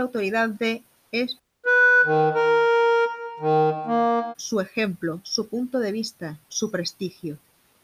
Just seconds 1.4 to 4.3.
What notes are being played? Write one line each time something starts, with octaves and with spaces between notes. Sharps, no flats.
B4
D#3
A#4
D#3
A#3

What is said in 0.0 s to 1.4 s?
autoridad de es